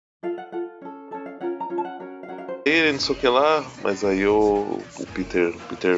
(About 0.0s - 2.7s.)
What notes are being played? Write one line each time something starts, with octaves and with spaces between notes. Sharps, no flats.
F4 A4 F5
F#5
F4 A4 F#5
C#4 A4
C#4 A4 A5
F5
C#4 F4 A#4 F#5
A#5
C#4 F4
A5
F#5
C#4 F#4 A#4
F5
C#4 F#4 A#4 F#5
F5
C5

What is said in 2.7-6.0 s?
ele, não sei o que lá. Mas aí o, o Peter, o Peter